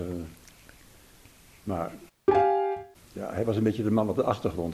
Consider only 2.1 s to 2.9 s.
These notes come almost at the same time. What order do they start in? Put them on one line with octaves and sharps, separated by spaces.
G4 G#5 F5